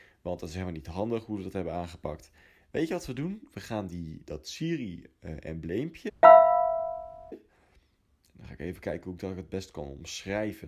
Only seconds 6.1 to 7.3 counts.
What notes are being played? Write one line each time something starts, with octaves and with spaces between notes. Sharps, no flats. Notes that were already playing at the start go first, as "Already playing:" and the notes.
E5 F5 B5 E6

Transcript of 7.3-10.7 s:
Uh, dan ga ik even kijken hoe ik dat het best kan omschrijven.